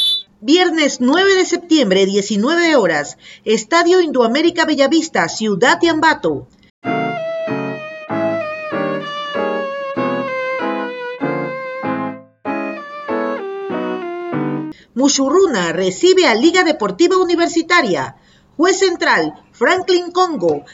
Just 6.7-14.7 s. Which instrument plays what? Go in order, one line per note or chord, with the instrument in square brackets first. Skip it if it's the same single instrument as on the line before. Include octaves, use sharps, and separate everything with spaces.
[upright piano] C3 D#3 F#3 A3 [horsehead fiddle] F5
[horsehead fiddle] E5
[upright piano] C#3 F#3 A3 [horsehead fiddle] D#5
[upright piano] A2 E3 G#3 C#4 [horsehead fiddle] E5
[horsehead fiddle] D#5
[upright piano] D#3 G3 A#3 D4 G4 [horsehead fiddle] C#5
[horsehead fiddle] D5
[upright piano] G3 A#3 D#4 G#4 [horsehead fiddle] C#5
[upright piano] C3 F3 G#3 B3 [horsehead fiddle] C#5
[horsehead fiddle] C5
[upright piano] G#3 C4 E4 [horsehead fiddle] B4
[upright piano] D3 F3 A#3 C#4 [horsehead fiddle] C5
[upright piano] A2 E3 G#3 C4
[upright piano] G#3 C#4 E4 [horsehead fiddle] D#5
[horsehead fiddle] D5
[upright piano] G#3 B3 E4 A4 [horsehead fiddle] C#5
[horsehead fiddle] G4
[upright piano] F#3 B3 D#4 [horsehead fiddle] F#4
[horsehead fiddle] F4
[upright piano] D3 G3 B3 [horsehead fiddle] D#4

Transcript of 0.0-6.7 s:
Viernes 9 de septiembre, 19 horas, Estadio Indoamérica Bellavista, Ciudad de Ambato.